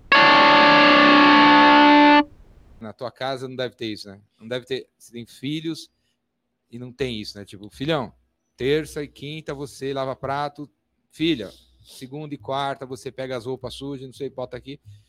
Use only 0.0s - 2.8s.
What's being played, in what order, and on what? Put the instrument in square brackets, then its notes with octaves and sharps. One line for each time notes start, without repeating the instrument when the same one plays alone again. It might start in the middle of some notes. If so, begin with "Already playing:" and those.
[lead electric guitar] D4 C#5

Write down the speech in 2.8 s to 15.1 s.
Na tua casa não deve ter isso, né? Não deve ter. Você tem filhos e não tem isso, né? Tipo, filhão, terça e quinta você lava prato, filha, segunda e quarta você pega as roupas sujas, não sei, bota aqui.